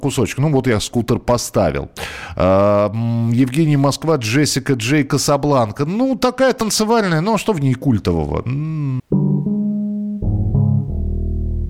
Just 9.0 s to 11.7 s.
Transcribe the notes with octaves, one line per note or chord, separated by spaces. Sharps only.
D3 F#3 G3
G#3
F1 G#2
G#2 C#3 G#3
D#1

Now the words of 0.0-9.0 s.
кусочек. Ну, вот я «Скутер» поставил. Э, Евгений Москва, Джессика Джей Касабланка. Ну, такая танцевальная, но что в ней культового?